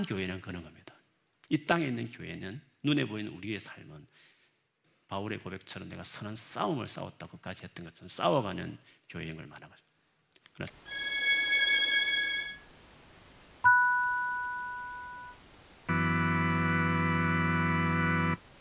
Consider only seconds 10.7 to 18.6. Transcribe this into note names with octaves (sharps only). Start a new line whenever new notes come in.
G#6 C#7
B5 F#6
F#2 E3 B3 B5 D6